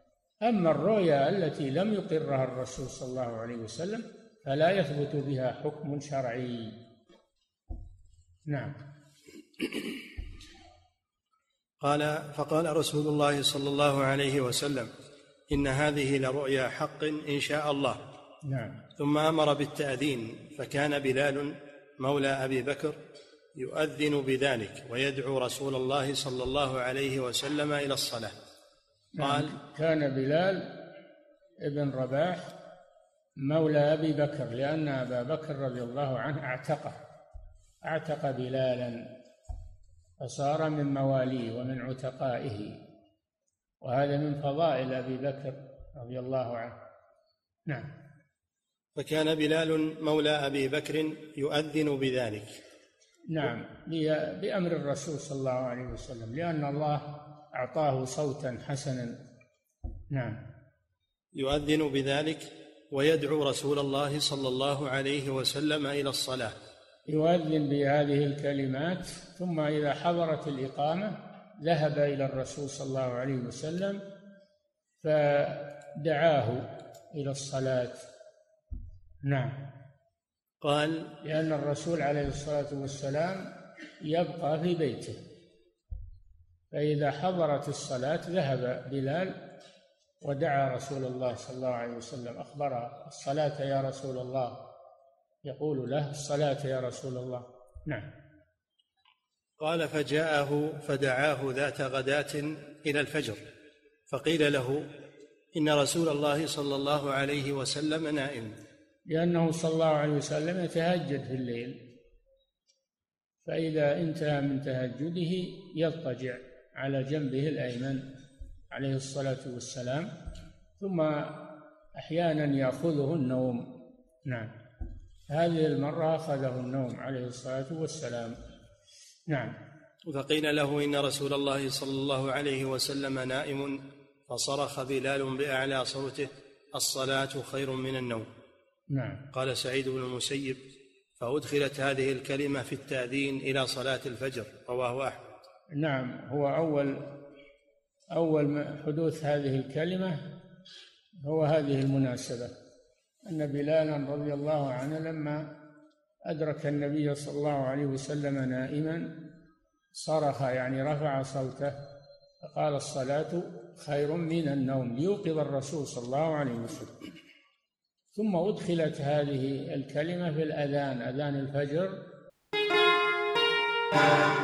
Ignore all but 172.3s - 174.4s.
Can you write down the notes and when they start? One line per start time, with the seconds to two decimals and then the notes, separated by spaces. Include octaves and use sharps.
172.53 G#4
172.70 F4 G#4
173.35 A#4
173.92 A#2 C#3 G3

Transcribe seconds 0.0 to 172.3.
أما الرؤيا التي لم يقرها الرسول صلى الله عليه وسلم فلا يثبت بها حكم شرعي. نعم. قال فقال رسول الله صلى الله عليه وسلم إن هذه لرؤيا حق إن شاء الله. نعم. ثم أمر بالتأذين فكان بلال مولى أبي بكر يؤذن بذلك ويدعو رسول الله صلى الله عليه وسلم إلى الصلاة قال. كان بلال ابن رباح مولى أبي بكر لأن أبا بكر رضي الله عنه اعتقه اعتق بلالا فصار من مواليه ومن عتقائه وهذا من فضائل أبي بكر رضي الله عنه نعم فكان بلال مولى أبي بكر يؤذن بذلك. نعم بأمر الرسول صلى الله عليه وسلم لأن الله أعطاه صوتا حسنا. نعم. يؤذن بذلك ويدعو رسول الله صلى الله عليه وسلم إلى الصلاة. يؤذن بهذه الكلمات ثم إذا حضرت الإقامة ذهب إلى الرسول صلى الله عليه وسلم فدعاه إلى الصلاة. نعم. قال لأن الرسول عليه الصلاة والسلام يبقى في بيته. فإذا حضرت الصلاة ذهب بلال ودعا رسول الله صلى الله عليه وسلم. أخبر الصلاة يا رسول الله. يقول له الصلاة يا رسول الله. نعم. قال فجاءه فدعاه ذات غداة إلى الفجر. فقيل له إن رسول الله صلى الله عليه وسلم نائم. لأنه صلى الله عليه وسلم يتهجد في الليل فإذا انتهى من تهجده يضطجع على جنبه الأيمن عليه الصلاة والسلام ثم أحيانا يأخذه النوم. نعم. هذه المرة أخذه النوم عليه الصلاة والسلام. نعم. فقيل له إن رسول الله صلى الله عليه وسلم نائم فصرخ بلال بأعلى صوته الصلاة خير من النوم. نعم. قال سعيد بن المسيب فأدخلت هذه الكلمة في التأذين إلى صلاة الفجر رواه أحمد. نعم هو أول أول حدوث هذه الكلمة هو هذه المناسبة. أن بلالا رضي الله عنه لما أدرك النبي صلى الله عليه وسلم نائما صرخ يعني رفع صوته فقال الصلاة خير من النوم ليوقظ الرسول صلى الله عليه وسلم. ثم أدخلت هذه الكلمة في الأذان أذان الفجر